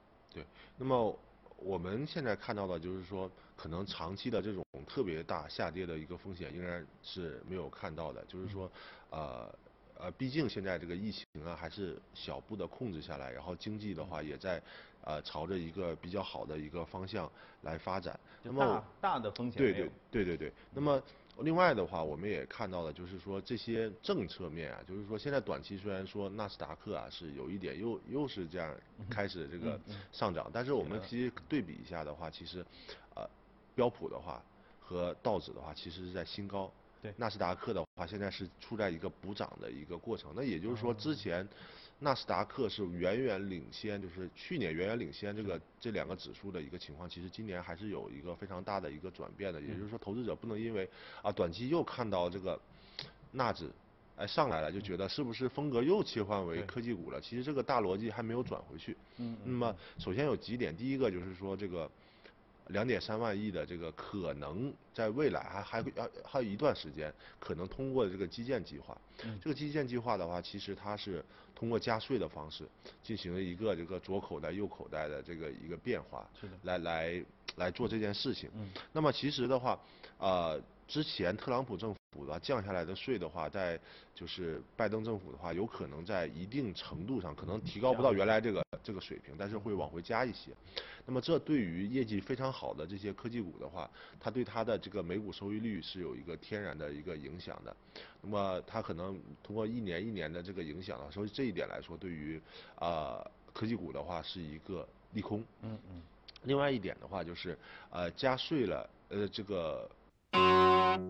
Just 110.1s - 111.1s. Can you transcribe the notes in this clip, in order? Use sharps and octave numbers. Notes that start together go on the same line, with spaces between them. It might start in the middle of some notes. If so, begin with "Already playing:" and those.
F#2 F#3 C6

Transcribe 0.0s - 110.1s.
对，那么我们现在看到的就是说，可能长期的这种特别大下跌的一个风险，仍然是没有看到的。就是说，呃呃，毕竟现在这个疫情啊，还是小步的控制下来，然后经济的话也在呃朝着一个比较好的一个方向来发展。那么大的风险对对对对对。那么。另外的话，我们也看到了，就是说这些政策面啊，就是说现在短期虽然说纳斯达克啊是有一点又又是这样开始这个上涨，但是我们其实对比一下的话，其实，呃，标普的话和道指的话其实是在新高，对纳斯达克的话现在是处在一个补涨的一个过程。那也就是说，之前纳斯达克是远远领先，就是去年远远领先这个这两个指数的一个情况，其实今年还是有一个非常大的一个转变的。也就是说，投资者不能因为啊短期又看到这个纳指哎上来了，就觉得是不是风格又切换为科技股了？其实这个大逻辑还没有转回去。嗯那么首先有几点，第一个就是说这个两点三万亿的这个可能在未来还还会要还有一段时间，可能通过这个基建计划。嗯这个基建计划的话，其实它是通过加税的方式进行了一个这个左口袋右口袋的这个一个变化，是的来来来做这件事情。嗯那么其实的话，呃，之前特朗普政府的话降下来的税的话，在就是拜登政府的话，有可能在一定程度上可能提高不到原来这个这个水平，但是会往回加一些。那么这对于业绩非常好的这些科技股的话，它对它的这个每股收益率是有一个天然的一个影响的。那么它可能通过一年一年的这个影响啊，所以这一点来说，对于啊、呃科技股的话是一个利空。嗯嗯另外一点的话就是，呃，加税了，呃，这个，